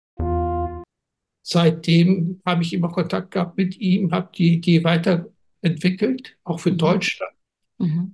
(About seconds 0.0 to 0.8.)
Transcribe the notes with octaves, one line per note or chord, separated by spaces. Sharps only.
E2 F4